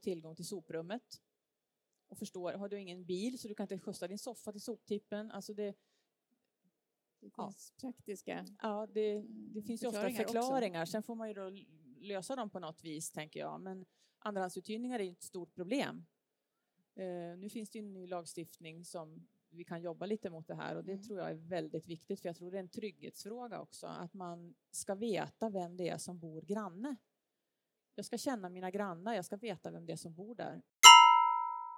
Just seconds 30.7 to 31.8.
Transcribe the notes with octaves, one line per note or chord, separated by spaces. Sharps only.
A#5 B5 E6 C7